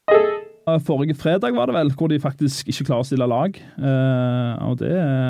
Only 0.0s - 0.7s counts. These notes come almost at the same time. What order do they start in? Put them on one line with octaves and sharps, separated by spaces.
D#5 G#4 A4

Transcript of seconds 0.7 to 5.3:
forrige fredag, var det vel, hvor de faktisk ikke klarer å stille lag. Uh, og det,